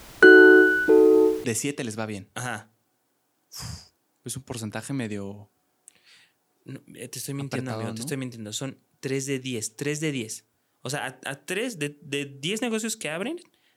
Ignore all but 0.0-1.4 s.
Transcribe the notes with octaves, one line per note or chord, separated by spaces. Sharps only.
D#4 F#4 A4 F#6
D#4 F#4 A4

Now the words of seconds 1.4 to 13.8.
De siete les va bien. Ajá. es un porcentaje medio. Eh, te estoy mintiendo, amigo, Te estoy mintiendo. Son tres de diez. Tres de diez. O sea, a, tres de, de 10 negocios que abren,